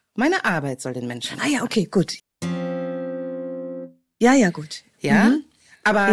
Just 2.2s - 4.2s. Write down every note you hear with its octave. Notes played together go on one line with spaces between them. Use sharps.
F3 C4 C#4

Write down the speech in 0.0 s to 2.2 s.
Meine Arbeit soll den Menschen Ah ja, okay, gut.